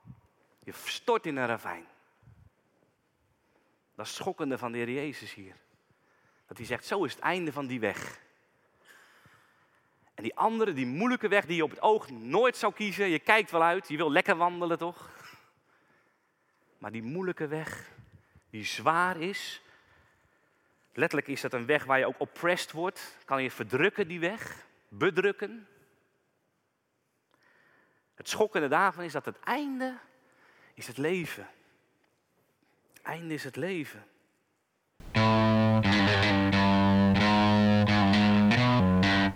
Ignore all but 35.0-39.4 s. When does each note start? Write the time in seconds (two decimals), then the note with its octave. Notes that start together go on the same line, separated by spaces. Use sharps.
35.16 A2
35.84 G2
35.92 G#2
35.99 G2
36.07 G#2
36.14 G2
36.22 G#2
36.30 G2
36.53 G2
37.15 G2
37.20 G#2
37.88 G#2
38.01 G2
38.13 G#2
38.51 A#2
38.57 B2
38.79 F#2
39.03 G2